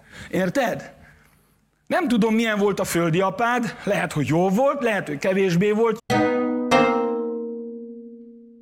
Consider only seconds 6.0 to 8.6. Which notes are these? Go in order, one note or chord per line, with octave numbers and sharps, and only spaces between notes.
B3 D#4
A#3 C4 C5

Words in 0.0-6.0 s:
Érted? Nem tudom, milyen volt a földi apád, lehet, hogy jó volt, lehet, hogy kevésbé volt